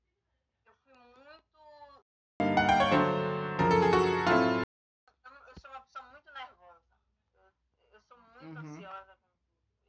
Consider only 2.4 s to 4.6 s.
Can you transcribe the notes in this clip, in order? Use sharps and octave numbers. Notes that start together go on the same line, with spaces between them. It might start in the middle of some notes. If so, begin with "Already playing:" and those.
Already playing: G2 D3 G3 A#3 D#4 F5
F#5
G5
C#5
D3 F#3 A3 D4 C5
F#2 C#3 F3 A#4
A4
G#4
F#4
A2 F#3 A3 C4 E4 F4